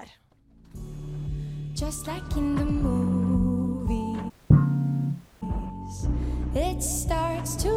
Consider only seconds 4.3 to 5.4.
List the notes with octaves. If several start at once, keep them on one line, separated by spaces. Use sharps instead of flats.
C#3 F3 A#3 C4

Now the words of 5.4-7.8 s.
it starts to